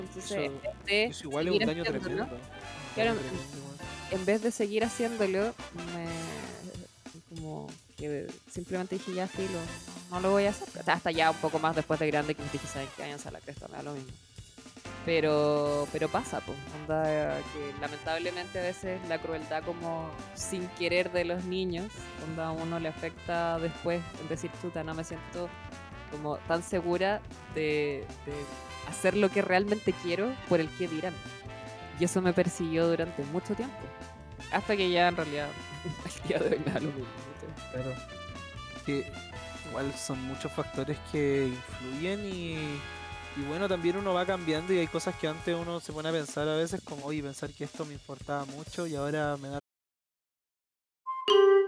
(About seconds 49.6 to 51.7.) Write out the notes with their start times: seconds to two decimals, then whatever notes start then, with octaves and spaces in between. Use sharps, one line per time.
51.07 C6
51.28 G4 G#4 C6